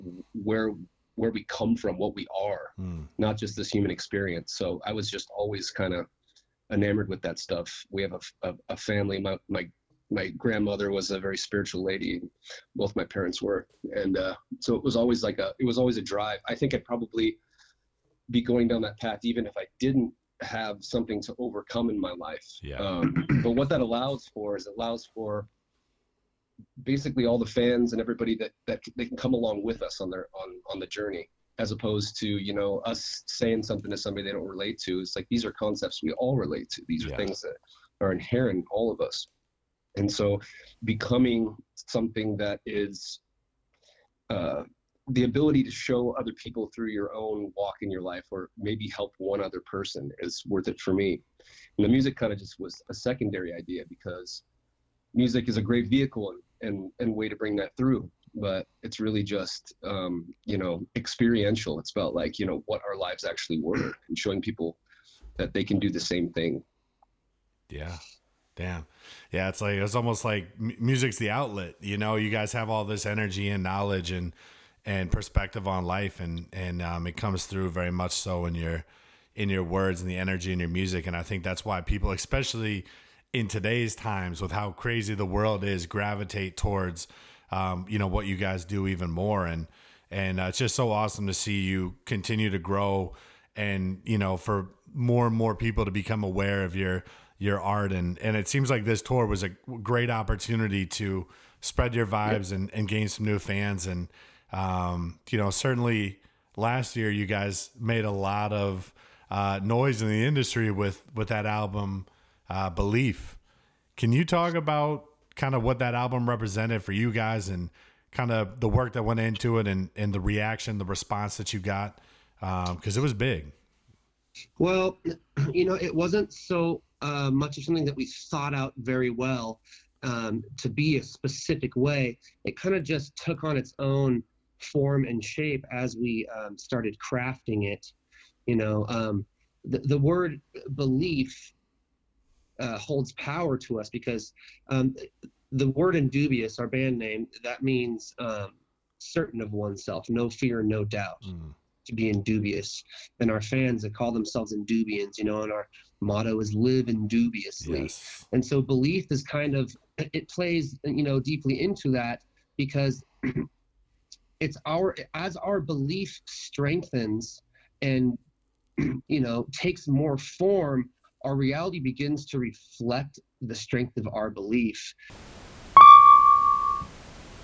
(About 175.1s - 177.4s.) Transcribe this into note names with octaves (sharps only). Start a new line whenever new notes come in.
C#6 D6